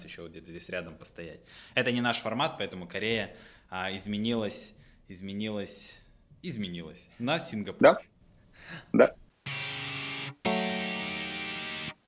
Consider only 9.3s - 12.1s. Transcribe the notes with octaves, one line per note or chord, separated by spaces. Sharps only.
C#3 G4
F#3 A3 D#4 G4